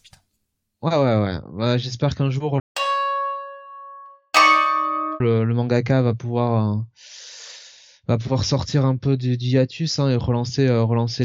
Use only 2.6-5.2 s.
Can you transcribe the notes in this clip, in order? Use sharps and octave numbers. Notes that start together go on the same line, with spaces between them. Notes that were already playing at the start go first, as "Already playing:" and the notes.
C#5
D#4 D5 C#6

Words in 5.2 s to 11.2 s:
le, le mangaka va pouvoir euh, va pouvoir sortir un peu du, du hiatus hein, et relancer euh, relancer